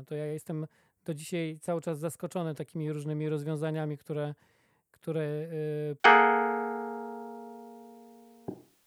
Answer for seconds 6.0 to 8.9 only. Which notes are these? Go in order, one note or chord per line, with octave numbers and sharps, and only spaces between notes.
A#3 G#4 A4 F#5 G5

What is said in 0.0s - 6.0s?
To ja jestem do dzisiaj cały czas zaskoczony takimi różnymi rozwiązaniami, które, które